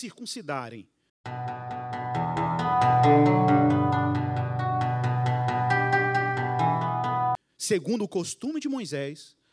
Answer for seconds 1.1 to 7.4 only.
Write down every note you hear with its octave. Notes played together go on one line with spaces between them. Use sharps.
B2
B2
B2
B2
E2
E2
B3
B2
D3
F#3
G2
B3
D4
B2
B2
F#4
B2
B2
B2
B2
G4
G4
G4
B2
E3
B3
B3